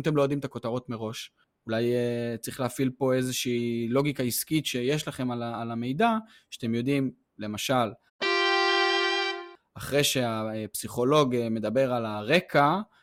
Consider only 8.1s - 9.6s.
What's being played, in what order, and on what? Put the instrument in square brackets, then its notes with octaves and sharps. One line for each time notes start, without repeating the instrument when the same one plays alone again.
[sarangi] F4 [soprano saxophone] G4 [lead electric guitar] G5